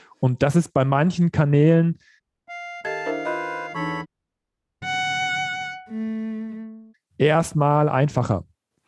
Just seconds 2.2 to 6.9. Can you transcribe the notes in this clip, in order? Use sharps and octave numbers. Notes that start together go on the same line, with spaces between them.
F5
D#3 G4 A4 D#5 F5 A5 G#6
D4 E4 A#4 C5 E5
F4 B4 C5 D#5
E2 E3 D4 D#4 A4 C#5 B5
F#5
A3